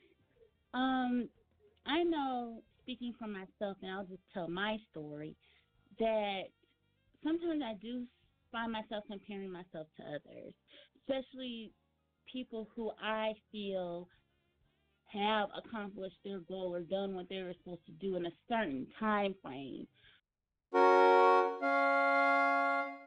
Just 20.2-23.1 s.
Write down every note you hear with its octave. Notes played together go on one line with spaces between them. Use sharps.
C#4 F#4 A#4
C#4 F5